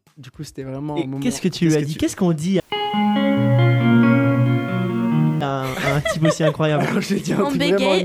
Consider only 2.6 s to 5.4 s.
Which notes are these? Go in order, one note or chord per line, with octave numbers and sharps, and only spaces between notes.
G#4
G#3
C#4
B2
F4
A#3
C#4
B2
F4
F#3
A#3
D#3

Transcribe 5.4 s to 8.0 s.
à un, à un type aussi incroyable Alors, j'ai dit un truc vraiment bégaye.